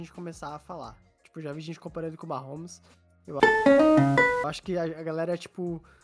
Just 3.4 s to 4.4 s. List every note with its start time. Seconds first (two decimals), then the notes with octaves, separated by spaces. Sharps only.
3.43 A4
3.66 C#4
3.79 D#4
3.97 C#3
4.18 B4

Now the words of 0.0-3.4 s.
gente começar a falar. Tipo, já vi gente comparando com o Mahomes. Eu